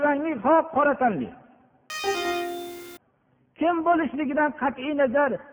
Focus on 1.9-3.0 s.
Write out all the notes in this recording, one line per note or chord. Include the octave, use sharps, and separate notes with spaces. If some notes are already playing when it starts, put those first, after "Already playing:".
Already playing: D#5
G4
F4
F4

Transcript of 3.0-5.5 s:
kim bo'lishligidan qat'iy nazar?